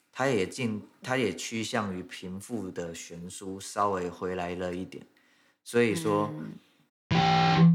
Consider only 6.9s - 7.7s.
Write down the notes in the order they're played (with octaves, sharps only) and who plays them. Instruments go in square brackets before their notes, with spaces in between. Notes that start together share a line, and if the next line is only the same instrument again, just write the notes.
[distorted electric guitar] E3 G4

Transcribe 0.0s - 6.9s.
它也进，它也趋向于贫富的悬殊稍微回来了一点，所以说，